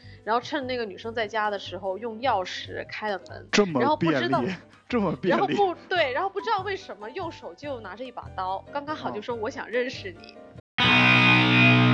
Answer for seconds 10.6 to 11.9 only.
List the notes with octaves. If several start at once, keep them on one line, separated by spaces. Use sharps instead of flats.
B1 B3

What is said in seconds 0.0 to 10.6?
然后趁那个女生在家的时候用钥匙开了门，这么然后不知道，这么便然后，不对，然后不知道为什么右手就拿着一把刀，刚刚好哦就说我想认识你，